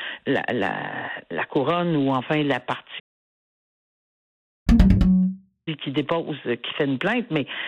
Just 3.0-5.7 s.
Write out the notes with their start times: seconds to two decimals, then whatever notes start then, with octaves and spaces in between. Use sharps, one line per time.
4.69 A#3
4.79 G3
4.90 G2
5.01 F#3